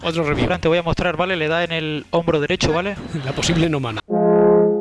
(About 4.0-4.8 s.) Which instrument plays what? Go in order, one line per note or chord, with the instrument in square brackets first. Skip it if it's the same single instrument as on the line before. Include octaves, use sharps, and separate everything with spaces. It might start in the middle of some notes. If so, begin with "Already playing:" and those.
[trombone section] F3 G#3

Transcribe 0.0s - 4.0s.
Otro review. Fran, te voy a mostrar, ¿vale? Le da en el hombro derecho, ¿vale? La posible no mano.